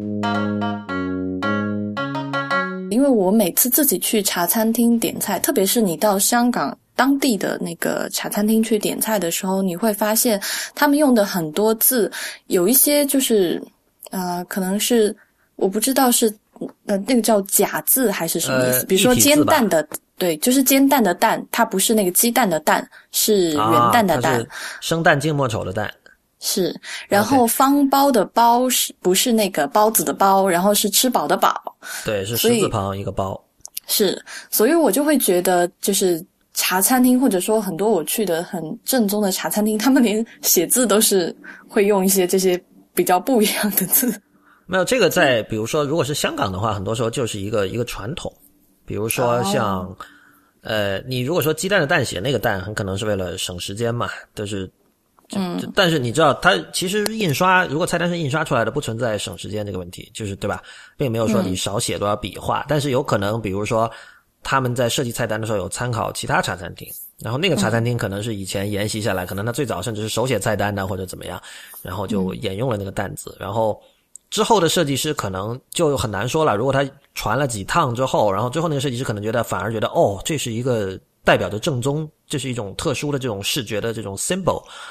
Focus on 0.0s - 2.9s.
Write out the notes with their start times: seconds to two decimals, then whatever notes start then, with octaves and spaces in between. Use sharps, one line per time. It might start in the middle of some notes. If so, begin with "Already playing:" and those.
Already playing: G#2
0.23 A#3
0.35 C#4
0.61 A#3
0.88 F#2 C#4
1.42 G#2 C#4
1.97 C#3 C#4
2.15 D#4
2.33 C#4
2.51 F#3 C#4